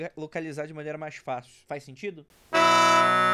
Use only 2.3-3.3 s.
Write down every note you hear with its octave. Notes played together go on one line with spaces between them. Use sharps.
B2 F#3 E4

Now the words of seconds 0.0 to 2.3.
localizar de maneira mais fácil. Faz sentido?